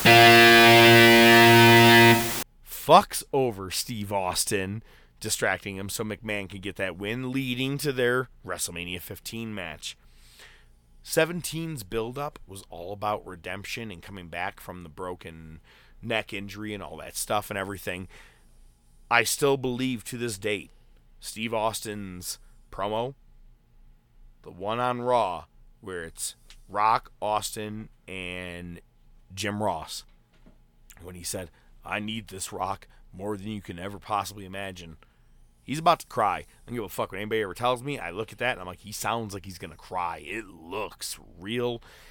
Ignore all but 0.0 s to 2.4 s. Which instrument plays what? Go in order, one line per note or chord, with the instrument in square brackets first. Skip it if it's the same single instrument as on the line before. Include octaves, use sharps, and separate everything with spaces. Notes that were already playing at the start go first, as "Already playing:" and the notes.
[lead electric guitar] A#3 F4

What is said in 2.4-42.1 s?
fucks over Steve Austin, distracting him so McMahon could get that win, leading to their WrestleMania 15 match. 17's build-up was all about redemption and coming back from the broken neck injury and all that stuff and everything. I still believe to this date, Steve Austin's promo, the one on Raw, where it's Rock, Austin, and Jim Ross, when he said, I need this rock more than you can ever possibly imagine. He's about to cry. I don't give a fuck what anybody ever tells me. I look at that and I'm like, he sounds like he's gonna cry. It looks real.